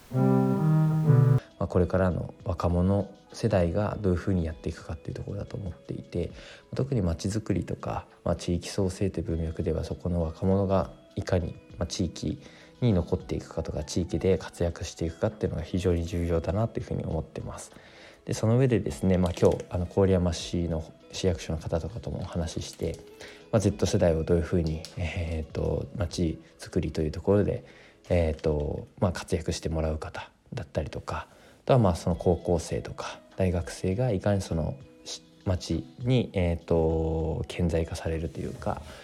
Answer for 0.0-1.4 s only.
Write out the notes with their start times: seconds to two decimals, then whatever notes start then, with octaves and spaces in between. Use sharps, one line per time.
0.12 C3 G3
0.56 D#3
1.04 B2 D3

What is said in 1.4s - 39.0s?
まあ、これからの若者世代がどういうふうにやっていくかっていうところだと思っていて特にまちづくりとか、まあ、地域創生という文脈ではそこの若者がいかに、まあ、地域に残っていくかとか地域で活躍していくかっていうのが非常に重要だなというふうに思ってます。でその上でですね、まあ、今日あの郡山市の市役所の方とかともお話しして、まあ、Z 世代をどういうふうに、えーと、町づくりというところで、えーとまあ、活躍してもらう方だったりとかあとはまあその高校生とか大学生がいかにその町に、えーと、顕在化されるというか、